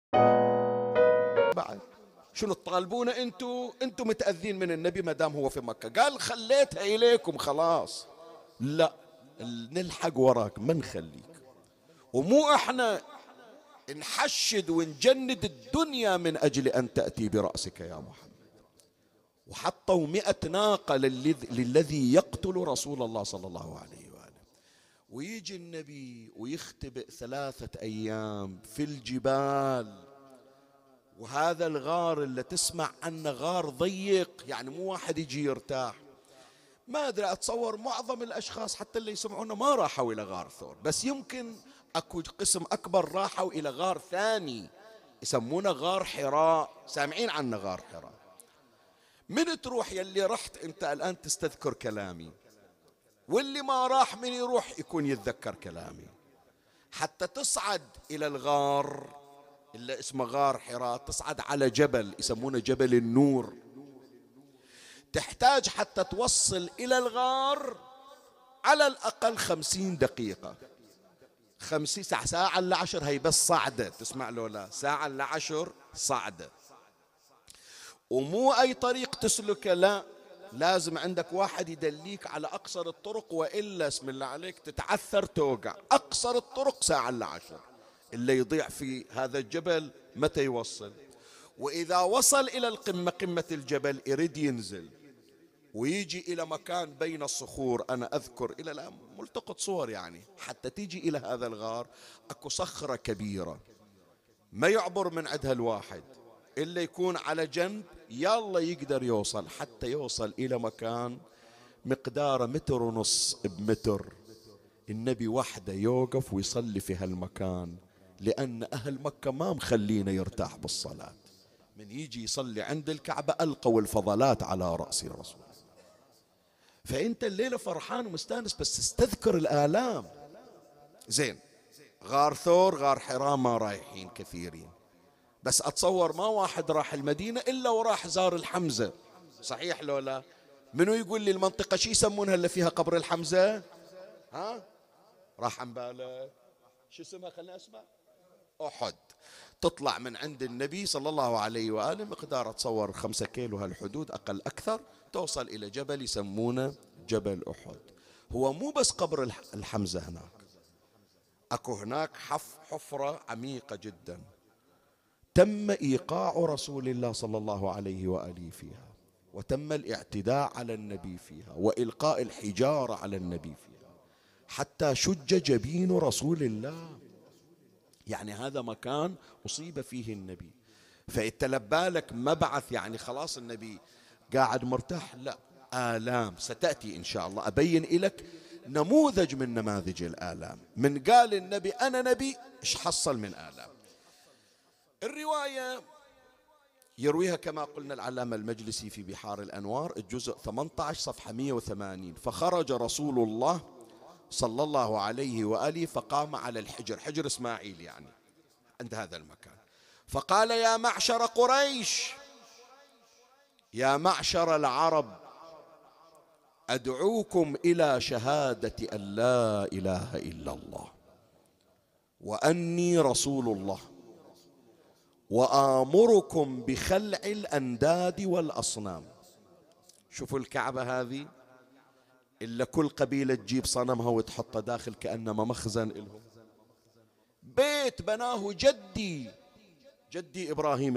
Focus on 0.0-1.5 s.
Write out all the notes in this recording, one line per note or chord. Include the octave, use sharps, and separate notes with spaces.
A#2 G#3 B3 D#5 F#5
B4 D#5
A#4 C#5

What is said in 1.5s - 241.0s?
بعد؟ شنو تطالبون أنتم أنتم متأذين من النبي ما دام هو في مكة. قال خليتها إليكم خلاص. لا نلحق وراك ما نخليك. ومو إحنا نحشد ونجند الدنيا من أجل أن تأتي برأسك يا محمد. وحطوا مئة ناقة للذي يقتل رسول الله صلى الله عليه وآله. ويجي النبي ويختبئ ثلاثة أيام في الجبال. وهذا الغار اللي تسمع عنه غار ضيق يعني مو واحد يجي يرتاح. ما أدري أتصور معظم الأشخاص حتى اللي يسمعونا ما راحوا إلى غار ثور. بس يمكن أكو قسم أكبر راحوا إلى غار ثاني يسمونه غار حراء. سامعين عنه غار حراء. من تروح يلي رحت أنت الآن تستذكر كلامي؟ واللي ما راح من يروح يكون يتذكر كلامي. حتى تصعد إلى الغار اللي اسمه غار حراء تصعد على جبل يسمونه جبل النور. تحتاج حتى توصل إلى الغار على الأقل خمسين دقيقة. خمسين ساعة ساعة إلا عشر هي بس صعدة تسمع له لا ساعة إلا عشر صعدة ومو أي طريق تسلكه لا. لازم عندك واحد يدليك على أقصر الطرق وإلا اسم الله عليك تتعثر توقع. أقصر الطرق ساعة إلا عشر اللي يضيع في هذا الجبل متى يوصل. وإذا وصل إلى القمة قمة الجبل يريد ينزل. ويجي إلى مكان بين الصخور أنا أذكر إلى الآن ملتقط صور يعني. حتى تيجي إلى هذا الغار أكو صخرة كبيرة. ما يعبر من عندها الواحد. إلا يكون على جنب يلا يقدر يوصل حتى يوصل إلى مكان مقداره متر ونص بمتر. النبي وحده يوقف ويصلي في هالمكان لأن أهل مكة ما مخلينا يرتاح بالصلاة. من يجي يصلي عند الكعبة ألقوا الفضلات على رأس الرسول. فأنت الليلة فرحان ومستانس بس تستذكر الآلام. زين غار ثور غار حراء ما رايحين كثيرين. بس أتصور ما واحد راح المدينة إلا وراح زار الحمزة. صحيح لو لا؟ منو يقول لي المنطقة شي يسمونها اللي فيها قبر الحمزة؟ ها؟ راح عن بالك شو اسمها؟ خليني أسمع. أحد. تطلع من عند النبي صلى الله عليه وآله مقدار تصور خمسة كيلو هالحدود أقل أكثر توصل إلى جبل يسمونه جبل أحد. هو مو بس قبر الحمزة هناك. أكو هناك حف حفرة عميقة جدا. تم إيقاع رسول الله صلى الله عليه وآله فيها وتم الاعتداء على النبي فيها وإلقاء الحجارة على النبي فيها حتى شج جبين رسول الله. يعني هذا مكان أصيب فيه النبي. فإنت لبالك مبعث يعني خلاص النبي قاعد مرتاح؟ لا. آلام. ستأتي إن شاء الله. أبين لك نموذج من نماذج الآلام. من قال النبي أنا نبي إيش حصل من آلام؟ الرواية يرويها كما قلنا العلامة المجلسي في بحار الأنوار الجزء 18 صفحة 180 فخرج رسول الله صلى الله عليه وآله فقام على الحجر حجر إسماعيل يعني عند هذا المكان. فقال يا معشر قريش يا معشر العرب أدعوكم إلى شهادة أن لا إله إلا الله وأني رسول الله. وآمركم بخلع الأنداد والأصنام. شوفوا الكعبة هذه. إلا كل قبيلة تجيب صنمها وتحطه داخل كأنما مخزن إلهم بيت بناه جدي جدي إبراهيم